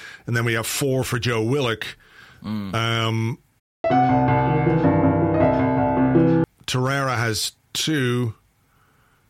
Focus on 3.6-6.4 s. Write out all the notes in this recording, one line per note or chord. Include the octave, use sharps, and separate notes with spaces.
E5
C3 F#5
C2
C2
D#3
E3
G2
G2
E3
D#5
C2 E5
C2
C2
C3
E3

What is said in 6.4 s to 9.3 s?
Torreira has 2.